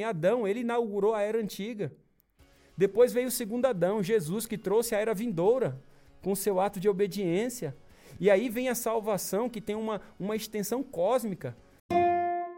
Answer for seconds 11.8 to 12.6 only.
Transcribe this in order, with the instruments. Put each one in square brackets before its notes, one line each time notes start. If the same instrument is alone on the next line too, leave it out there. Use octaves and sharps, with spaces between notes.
[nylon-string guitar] F4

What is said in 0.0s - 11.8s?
Adão, ele inaugurou a era antiga. Depois veio o segundo Adão, Jesus, que trouxe a era vindoura, com seu ato de obediência. E aí vem a salvação, que tem uma, uma extensão cósmica